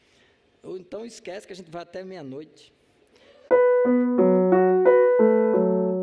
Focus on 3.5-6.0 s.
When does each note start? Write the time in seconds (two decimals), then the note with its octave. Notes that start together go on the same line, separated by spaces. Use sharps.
3.51 B4
3.85 B3
4.18 F#3
4.52 F#4
4.85 B4
5.19 A3
5.53 F#3